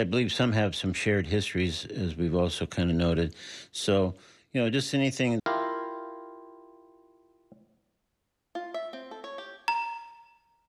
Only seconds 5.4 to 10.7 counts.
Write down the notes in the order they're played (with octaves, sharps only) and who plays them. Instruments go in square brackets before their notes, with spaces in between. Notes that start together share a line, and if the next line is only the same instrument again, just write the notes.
[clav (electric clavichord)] E4 F4 G4 A#4 F5
[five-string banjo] F4
E5
C4
A4
C#5
G4
[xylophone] A#5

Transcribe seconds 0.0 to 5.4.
believe some have some shared histories, as we've also kind of noted. So, you know, just anything